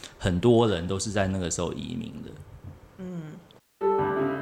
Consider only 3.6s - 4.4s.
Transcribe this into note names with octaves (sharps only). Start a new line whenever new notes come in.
G3 A4
D2 D4
C#3 E4